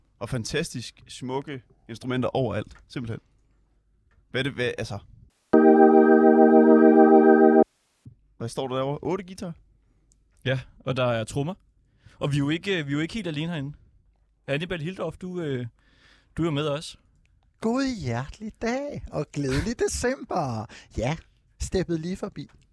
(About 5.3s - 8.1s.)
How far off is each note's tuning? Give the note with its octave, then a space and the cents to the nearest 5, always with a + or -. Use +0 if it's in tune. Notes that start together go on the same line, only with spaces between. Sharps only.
A#3 +0 D#4 +30 G4 +0